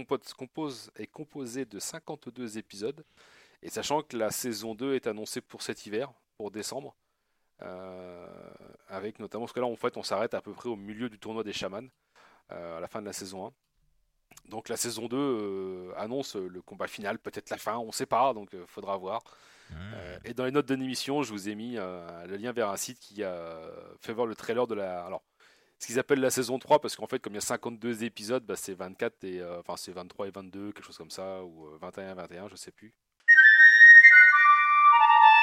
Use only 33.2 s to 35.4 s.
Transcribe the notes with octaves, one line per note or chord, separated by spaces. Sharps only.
A#6
G6
A6
A#6
C7
F#6
D6
D6
A#5
A5
A#5
A5